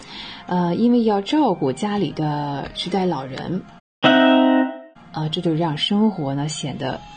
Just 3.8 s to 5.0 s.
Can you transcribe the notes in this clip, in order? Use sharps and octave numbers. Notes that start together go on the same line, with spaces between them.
C4 D#4 E5 F#5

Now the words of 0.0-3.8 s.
呃，因为要照顾家里的痴呆老人，